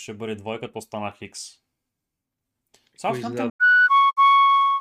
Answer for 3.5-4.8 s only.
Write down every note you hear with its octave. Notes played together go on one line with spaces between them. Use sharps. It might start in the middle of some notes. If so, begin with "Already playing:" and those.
F#6
C#6
C#6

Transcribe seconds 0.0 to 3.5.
ще бъде двойка, то стана Хикс. Саутхемптън,